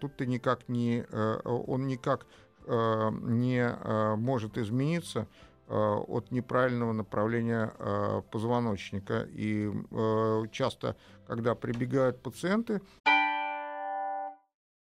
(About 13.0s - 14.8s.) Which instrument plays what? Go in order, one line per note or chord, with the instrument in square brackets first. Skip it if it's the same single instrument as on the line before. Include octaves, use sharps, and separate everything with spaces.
[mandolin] D4 G5 B5